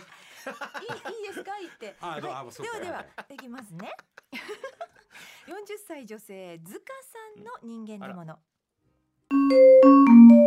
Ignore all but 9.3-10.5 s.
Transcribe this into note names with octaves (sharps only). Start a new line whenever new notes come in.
C#4
C5
C#4
A#3
D5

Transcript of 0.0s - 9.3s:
いいいいですか？言って。あどうあはい、ではでははいいきますね。40歳女性塚 さんの人間のもの。